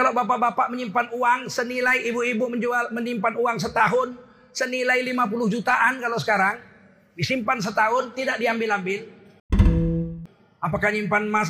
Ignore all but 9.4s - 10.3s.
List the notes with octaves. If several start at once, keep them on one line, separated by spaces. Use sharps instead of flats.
G3
G2
E3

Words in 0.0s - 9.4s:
kalau bapak-bapak menyimpan uang senilai ibu-ibu menjual menyimpan uang setahun senilai 50 jutaan kalau sekarang Disimpan setahun tidak diambil-ambil.